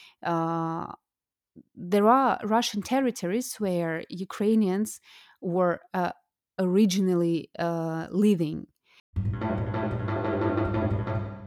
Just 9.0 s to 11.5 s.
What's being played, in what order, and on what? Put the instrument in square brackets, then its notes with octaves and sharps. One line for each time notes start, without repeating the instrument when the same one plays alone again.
[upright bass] G2
A2
G2
A2
G2
A2
G2
A2
G2
A2
G2
A2
G2
A2
G2
A2
G2
A2
G2
A2
G2
A2
G2
A2
G2